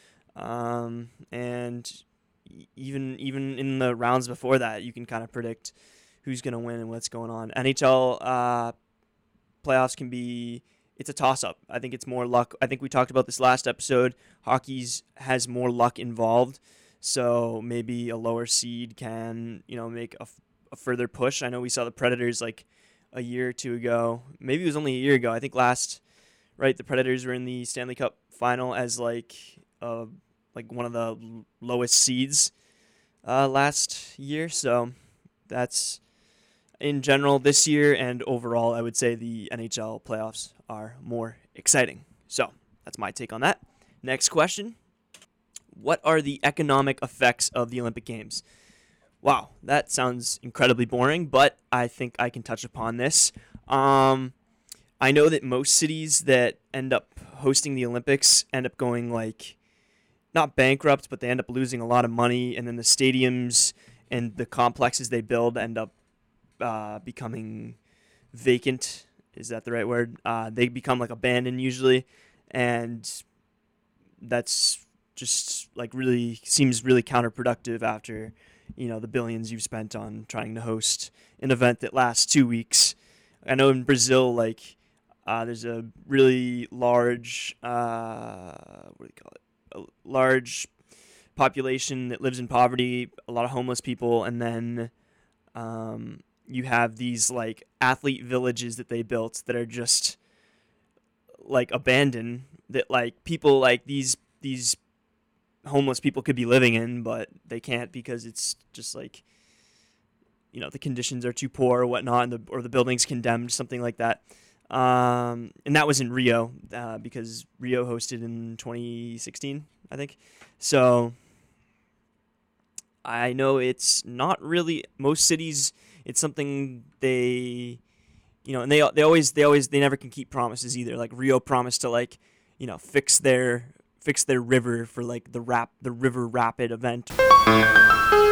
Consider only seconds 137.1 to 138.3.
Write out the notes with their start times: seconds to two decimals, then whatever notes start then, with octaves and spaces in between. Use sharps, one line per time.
137.19 C5
137.31 C#6
137.47 A2
137.63 G6
137.76 G6
137.90 E6
138.12 G#4